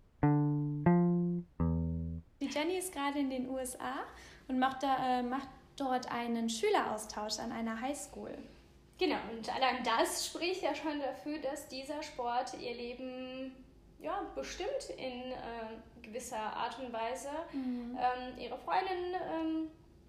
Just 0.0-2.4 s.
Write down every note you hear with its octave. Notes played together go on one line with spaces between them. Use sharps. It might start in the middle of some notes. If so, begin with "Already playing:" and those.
D3
F3
E2